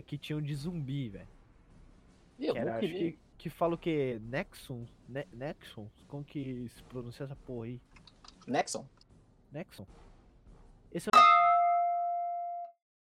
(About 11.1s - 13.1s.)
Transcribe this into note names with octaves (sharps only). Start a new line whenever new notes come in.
F5 D#6 E6